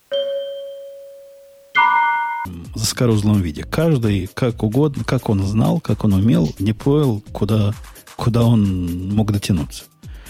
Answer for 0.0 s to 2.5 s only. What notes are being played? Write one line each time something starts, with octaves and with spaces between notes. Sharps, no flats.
C#5 G7
A#5 B5 D6 F#6 C7 G7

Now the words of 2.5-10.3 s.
в заскорузлом виде. Каждый как угодно, как он знал, как он умел, деплоил, куда, куда он мог дотянуться.